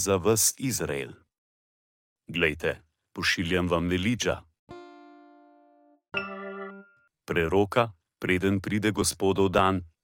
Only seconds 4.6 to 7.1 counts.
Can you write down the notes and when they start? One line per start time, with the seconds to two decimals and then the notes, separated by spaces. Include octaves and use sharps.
4.69 D4 F4
6.14 G3 G4 D5 E5 F6 E7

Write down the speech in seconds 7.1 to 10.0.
preroka, preden pride gospodov dan,